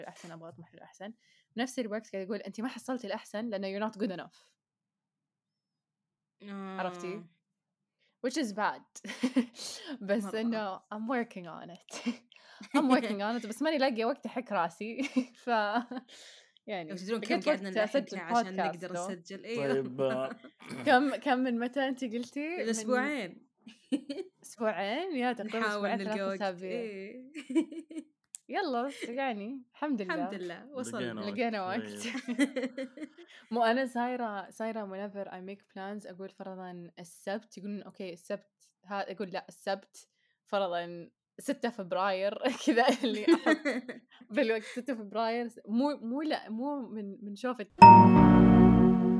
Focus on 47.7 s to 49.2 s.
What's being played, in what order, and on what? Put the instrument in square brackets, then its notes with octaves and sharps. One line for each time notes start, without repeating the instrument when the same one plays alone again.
[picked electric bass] A2 G3 [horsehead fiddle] F#3 A#3 [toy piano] A#5
[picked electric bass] A#1 D3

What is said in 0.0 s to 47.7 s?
للأحسن أبغى أطمح للأحسن. بنفس الوقت قاعد أقول انت ما حصلتي الأحسن لأنه you're not good عرفتي؟ which is bad. بس. إنه I'm working on it. I'm working on it. بس ماني لاقية وقت أحك راسي. ف يعني تدرون كم قعدنا نلحق عشان نقدر. نسجل. إيوه. طيب آه، كم كم من متى أنت قلتي؟ من الأسبوعين. أسبوعين؟ يا تقريبا نحاول أسبوعين نلقى ثلاث وقت. أسابيع. يلا يعني الحمد لله. الحمد لله وصلنا. لقينا وقت طيب. مو أنا صايره صايره whenever I make plans أقول فرضا السبت يقولون أوكي السبت ها أقول لا السبت فرضا 6 فبراير كذا اللي بالوقت 6 فبراير. مو مو لا مو من من شوفة